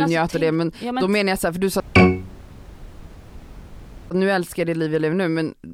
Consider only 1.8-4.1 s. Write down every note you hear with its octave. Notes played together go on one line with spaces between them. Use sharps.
F#2 F#4 C#7 E7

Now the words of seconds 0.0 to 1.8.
alltså, njöt av det men ja, men, då menar jag så här, för du sa